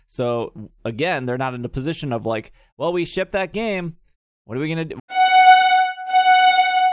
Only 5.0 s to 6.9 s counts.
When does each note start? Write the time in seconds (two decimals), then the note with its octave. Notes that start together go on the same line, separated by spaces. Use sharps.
5.13 F#5
6.11 F#5